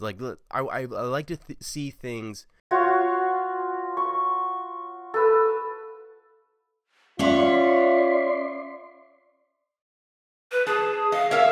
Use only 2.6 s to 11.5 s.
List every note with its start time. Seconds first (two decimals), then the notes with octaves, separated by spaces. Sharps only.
2.71 F4 F#4 C#5
3.97 C#6
5.14 A4 B4
7.19 C#4 F4 C#5 D5 E5 F#5 C6
10.52 B4
10.67 G#4 A5
11.12 D#5 F5
11.31 A#4 C#5 E5 F5